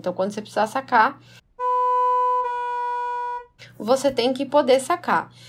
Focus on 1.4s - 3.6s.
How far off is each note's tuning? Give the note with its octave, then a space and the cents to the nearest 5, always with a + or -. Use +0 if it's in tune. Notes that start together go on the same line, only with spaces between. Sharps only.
B4 +15
B4 -25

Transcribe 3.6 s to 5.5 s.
você tem que poder sacar.